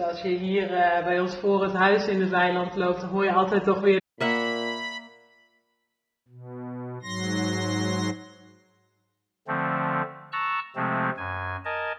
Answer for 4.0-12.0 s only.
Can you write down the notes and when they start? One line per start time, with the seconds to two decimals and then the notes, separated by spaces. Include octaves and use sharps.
4.20 A#2 A#3 E5 F#5 B5
6.28 B2
7.02 G#2 F#3 C6 A#6
9.48 D3 F3 A3 C4
10.32 A5 A#5 C#6 E6 F#6
10.76 C3 F3 G#3 A3 C4
11.17 F#2 G#5
11.65 A#4 D#5 G#5 A5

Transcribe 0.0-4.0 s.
Als je hier eh, bij ons voor het huis in het weiland loopt, dan hoor je altijd toch weer